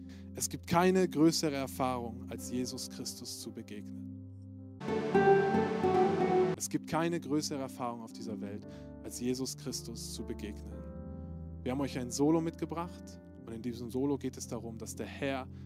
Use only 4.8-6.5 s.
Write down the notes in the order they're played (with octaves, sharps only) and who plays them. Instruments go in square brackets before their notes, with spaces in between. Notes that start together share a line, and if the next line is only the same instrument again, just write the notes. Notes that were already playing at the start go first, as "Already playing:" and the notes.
Already playing: [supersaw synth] D3 F#3 A3
[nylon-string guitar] A4
G4
A4
F#4
[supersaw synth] F#2 E3 A3 [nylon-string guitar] G4
[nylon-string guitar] F#4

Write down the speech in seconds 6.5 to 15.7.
Es gibt keine größere Erfahrung auf dieser Welt, als Jesus Christus zu begegnen. Wir haben euch ein Solo mitgebracht und in diesem Solo geht es darum, dass der Herr